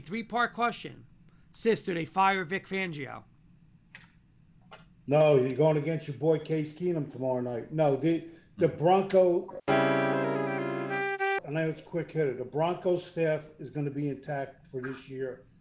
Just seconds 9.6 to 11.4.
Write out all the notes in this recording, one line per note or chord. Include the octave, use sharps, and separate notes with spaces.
C#3 G3 C4 E4 G4
C5
A#4
G#4
G4
F4
G4
G4